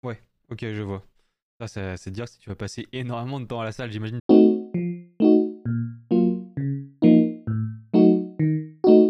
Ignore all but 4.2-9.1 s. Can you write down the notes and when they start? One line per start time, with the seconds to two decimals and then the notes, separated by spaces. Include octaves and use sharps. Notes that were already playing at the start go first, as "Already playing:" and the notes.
4.29 A3 C4 D#4 F#4
4.74 F3
5.20 A3 D#4 F#4
5.65 A#2
6.11 F#3 A#3 F4
6.57 C#3
7.02 F3 A#3 D#4
7.47 A2
7.94 F#3 A3 D#4 F#4
8.39 D#3
8.84 A3 D#4 F#4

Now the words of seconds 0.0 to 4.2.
Ok, je vois. Ça, c'est dire que si tu vas passer énormément de temps à la salle, j'imagine